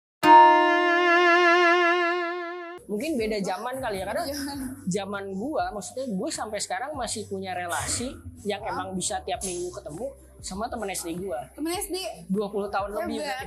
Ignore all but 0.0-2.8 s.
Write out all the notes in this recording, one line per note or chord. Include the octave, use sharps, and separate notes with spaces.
D#4 F4